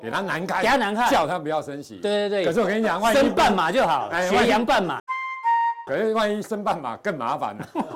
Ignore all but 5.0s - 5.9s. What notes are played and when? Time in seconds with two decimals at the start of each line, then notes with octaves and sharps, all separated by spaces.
5.08 C6
5.43 A#5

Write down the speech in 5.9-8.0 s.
可是万一升半码更麻烦了。